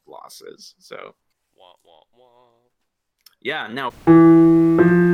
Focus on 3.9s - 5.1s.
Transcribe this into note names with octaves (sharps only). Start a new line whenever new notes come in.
E3
F3